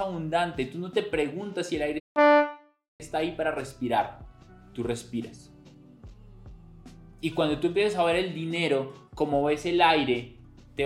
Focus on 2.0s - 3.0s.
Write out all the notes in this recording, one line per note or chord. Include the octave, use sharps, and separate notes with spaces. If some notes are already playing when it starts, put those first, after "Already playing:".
D4